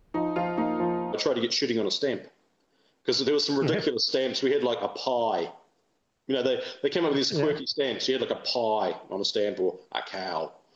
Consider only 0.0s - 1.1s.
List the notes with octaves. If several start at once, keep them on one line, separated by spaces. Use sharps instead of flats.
F3 D#4
F3 F4
A#3 D#4
F3